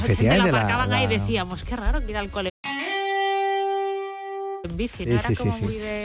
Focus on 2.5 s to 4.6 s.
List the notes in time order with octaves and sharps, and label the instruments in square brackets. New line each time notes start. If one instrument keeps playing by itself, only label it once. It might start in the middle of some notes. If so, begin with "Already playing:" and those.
[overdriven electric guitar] C#4
G4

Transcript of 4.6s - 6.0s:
en bici, ¿no? Sí, Era sí, como sí, sí. muy de...